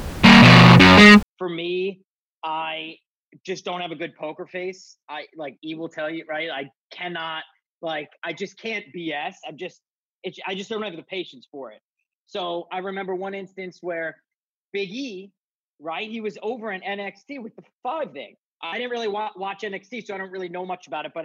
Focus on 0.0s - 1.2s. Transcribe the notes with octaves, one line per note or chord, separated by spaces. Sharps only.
G3 A#3
B2 F3
F#2
G#3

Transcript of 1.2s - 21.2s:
For me, I just don't have a good poker face. I like E will tell you, right? I cannot like I just can't BS. I'm just it's I just don't have the patience for it. So I remember one instance where Big E, right? He was over in NXT with the five thing. I didn't really wa- watch NXT, so I don't really know much about it, but